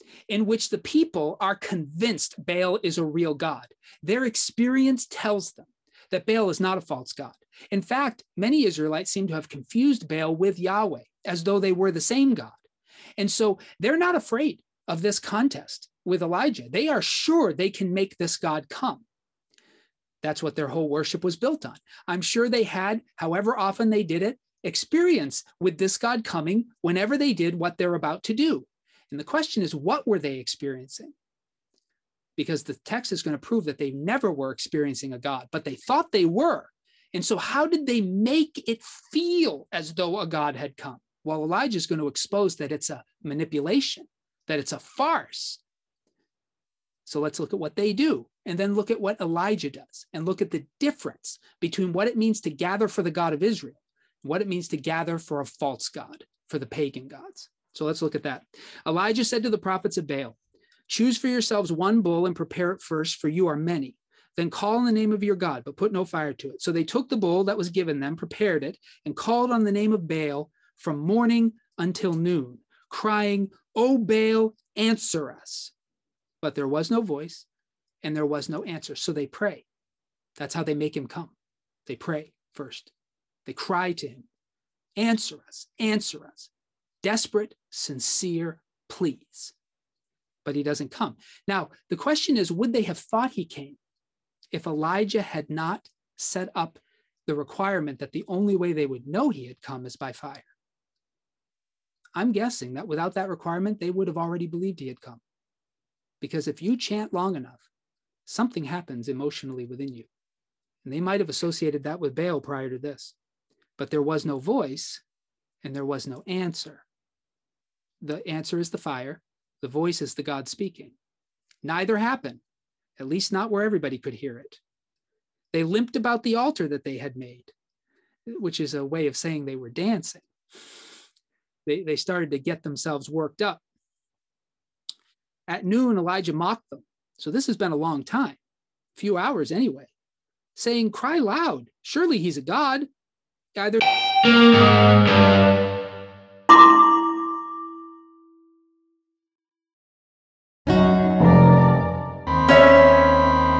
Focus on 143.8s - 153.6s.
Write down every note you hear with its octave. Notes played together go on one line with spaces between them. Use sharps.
G5
A#3
G#2
G2
E4 C6 D6
F#2 C#4 D#4 F#4
F1 A#4 D5
D#2 C4 B5
C#4 C#5 E5